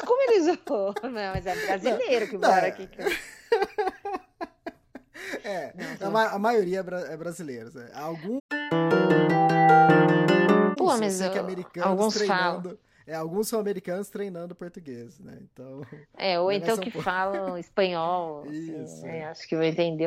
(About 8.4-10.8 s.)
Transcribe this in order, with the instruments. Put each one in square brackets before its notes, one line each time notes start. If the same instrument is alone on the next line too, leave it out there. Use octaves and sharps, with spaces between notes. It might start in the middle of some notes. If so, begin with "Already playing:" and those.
[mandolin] D4
[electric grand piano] E3 [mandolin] D4
[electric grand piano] E3 F#3 [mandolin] A#4
[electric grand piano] D#3 F3 [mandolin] D4
[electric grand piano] E3 [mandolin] G4
[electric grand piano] E3 [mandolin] G4
[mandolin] A#4
[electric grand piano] D#3 F3 [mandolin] D4
[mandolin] D4
[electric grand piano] F3 G3 [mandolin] D4
[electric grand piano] F#3 G#3 [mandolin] D4